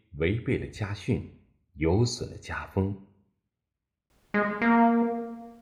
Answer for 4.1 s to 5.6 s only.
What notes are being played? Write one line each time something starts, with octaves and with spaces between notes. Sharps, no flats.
G#3
A#3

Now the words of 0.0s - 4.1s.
违背了家训，有损了家风。